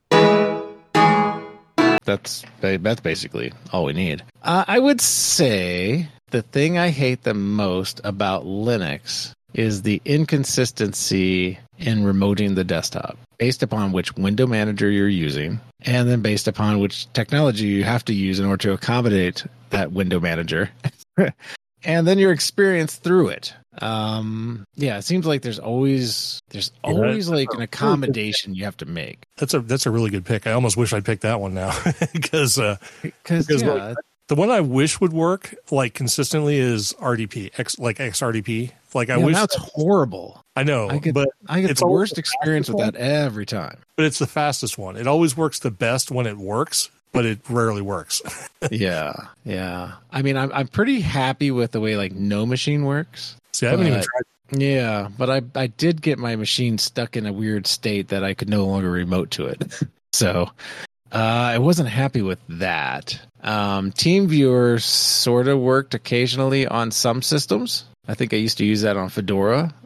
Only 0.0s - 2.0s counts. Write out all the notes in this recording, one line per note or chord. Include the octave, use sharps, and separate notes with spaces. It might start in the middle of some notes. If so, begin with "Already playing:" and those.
A2 E3 G#3 B4
A2 E3 G#3 G#4
B2 A3 E4